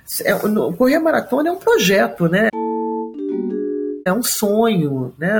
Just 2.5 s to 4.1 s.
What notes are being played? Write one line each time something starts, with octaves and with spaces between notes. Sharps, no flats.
A#3 E4 A4 A5
D4 G4
G3 A#3 B3 F#4
D4 F#4 G#4